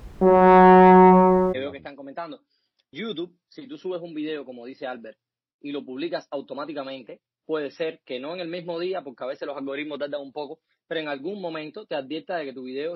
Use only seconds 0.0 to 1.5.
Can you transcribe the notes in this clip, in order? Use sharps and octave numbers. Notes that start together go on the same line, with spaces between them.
F#3